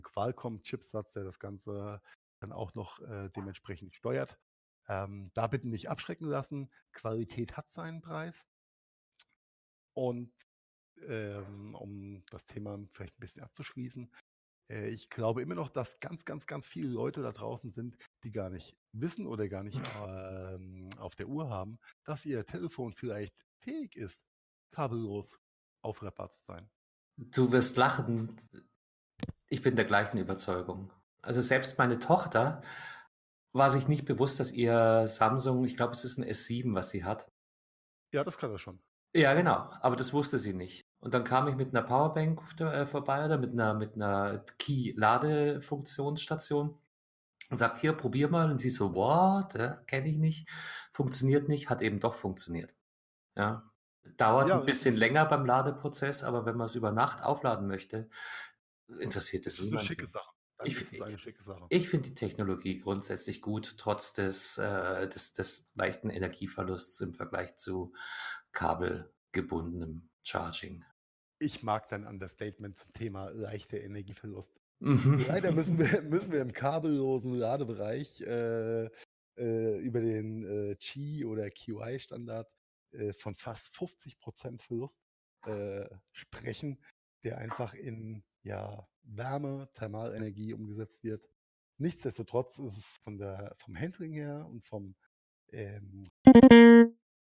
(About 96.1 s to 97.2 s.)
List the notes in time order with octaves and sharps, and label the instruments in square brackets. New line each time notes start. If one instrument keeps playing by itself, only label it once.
[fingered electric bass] C4
A#3
C4
A#3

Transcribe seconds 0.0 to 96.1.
Qualcomm-Chipsatz, der das Ganze dann auch noch äh, dementsprechend steuert. Ähm, da bitte nicht abschrecken lassen. Qualität hat seinen Preis. Und ähm, um das Thema vielleicht ein bisschen abzuschließen, ich glaube immer noch, dass ganz, ganz, ganz viele Leute da draußen sind, die gar nicht wissen oder gar nicht ähm, auf der Uhr haben, dass ihr Telefon vielleicht fähig ist, kabellos aufreppbar zu sein. Du wirst lachen. Ich bin der gleichen Überzeugung. Also selbst meine Tochter war sich nicht bewusst, dass ihr Samsung, ich glaube, es ist ein S7, was sie hat. Ja, das kann er schon. Ja, genau. Aber das wusste sie nicht. Und dann kam ich mit einer Powerbank äh, vorbei oder mit einer, mit einer Key-Ladefunktionsstation und sagt, hier, probier mal. Und sie so, what? Äh, Kenne ich nicht. Funktioniert nicht. Hat eben doch funktioniert. Ja. Dauert ja, ein bisschen länger beim Ladeprozess, aber wenn man es über Nacht aufladen möchte, interessiert es niemanden. Das ist eine schicke Sache. ich, eine schicke Sache. Ich finde die Technologie grundsätzlich gut, trotz des, äh, des, des leichten Energieverlusts im Vergleich zu kabelgebundenem Charging. Ich mag dann Understatement zum Thema leichter Energieverlust. Mhm. Leider müssen wir, müssen wir im kabellosen Ladebereich äh, äh, über den äh, Qi oder QI-Standard äh, von fast 50 Prozent Verlust äh, sprechen, der einfach in ja, Wärme, Thermalenergie umgesetzt wird. Nichtsdestotrotz ist es von der, vom Handling her und vom, ähm,